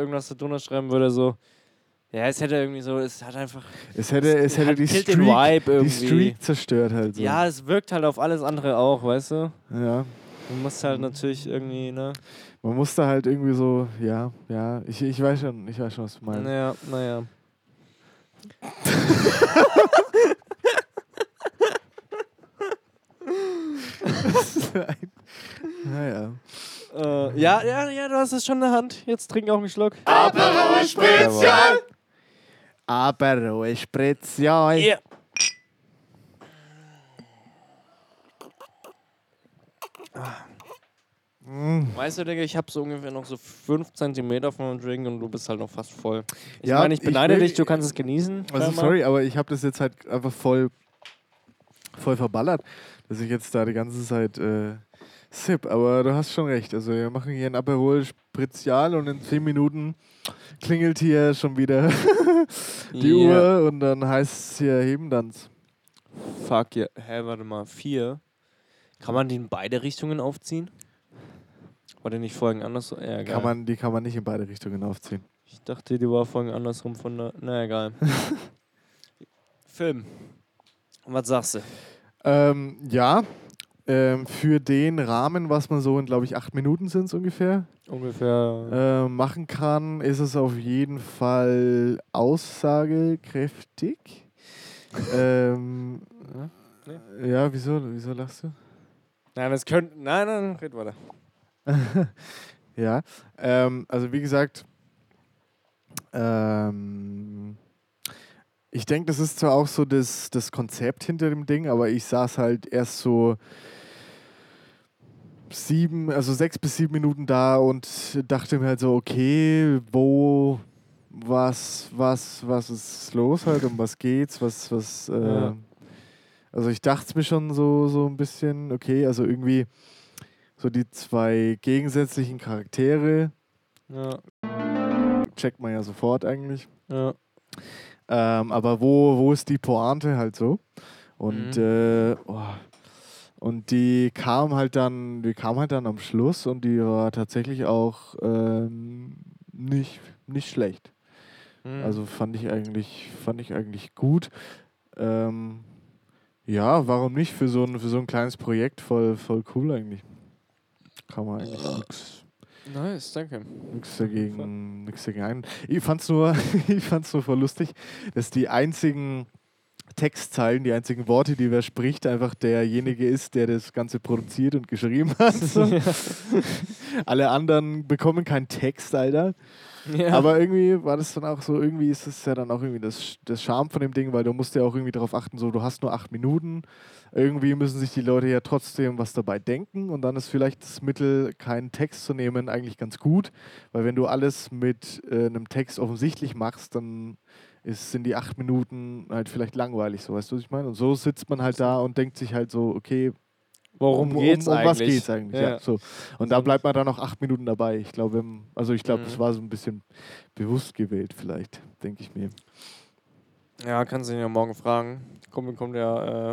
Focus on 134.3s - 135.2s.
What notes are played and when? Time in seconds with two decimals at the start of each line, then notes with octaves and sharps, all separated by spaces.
134.43 A#2 A3
134.59 D4
134.75 C4
134.91 B3